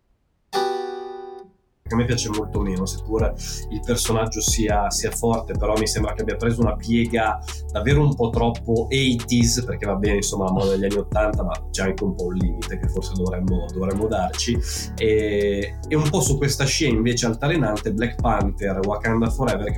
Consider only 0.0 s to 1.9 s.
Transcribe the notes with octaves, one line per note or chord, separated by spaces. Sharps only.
B3 F#4 G4 G#5 A5